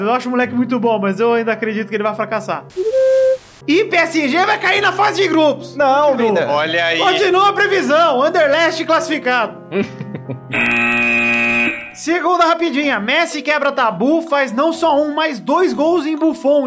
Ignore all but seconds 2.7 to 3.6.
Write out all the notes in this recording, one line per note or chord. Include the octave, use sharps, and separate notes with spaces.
F#4
A4
C5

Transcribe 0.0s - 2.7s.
Eu acho o moleque muito bom, mas eu ainda acredito que ele vai fracassar.